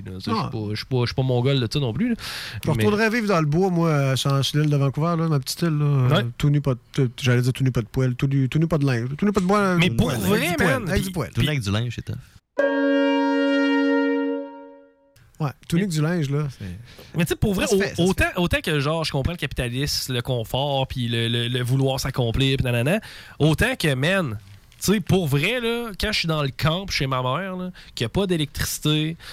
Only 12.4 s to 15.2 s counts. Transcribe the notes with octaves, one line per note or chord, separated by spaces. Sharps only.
C#4 A#4 C#5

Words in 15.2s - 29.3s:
Ouais, tout du linge, là. Mais tu sais, pour vrai, fait, autant, autant que genre, je comprends le capitalisme, le confort, puis le, le- le vouloir s'accomplir, puis nanana, autant que, man, tu sais, pour vrai, là, quand je suis dans le camp chez ma mère, là, qu'il n'y a pas d'électricité,